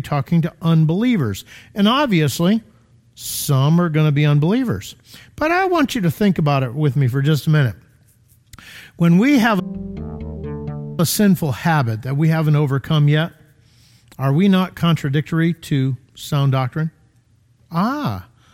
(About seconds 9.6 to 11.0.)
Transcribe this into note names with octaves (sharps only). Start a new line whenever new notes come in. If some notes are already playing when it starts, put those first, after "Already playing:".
Already playing: F3 G3
F1
D#2 A3
D#2
G3
D3 A3
D3